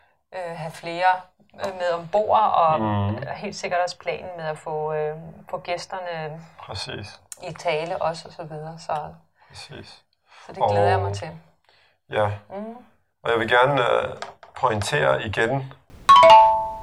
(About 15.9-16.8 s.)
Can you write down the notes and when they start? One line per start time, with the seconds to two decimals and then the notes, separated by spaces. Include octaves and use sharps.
16.09 C#6
16.16 B5
16.23 E5
16.30 A5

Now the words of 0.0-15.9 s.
øh, have flere med ombord, og Mm. helt sikkert også planen med at få, øh, få gæsterne Præcis, i tale også, og så videre. Så, præcis. så det glæder jeg mig Og- til. Ja, Mm. og jeg vil gerne øh, pointere igen,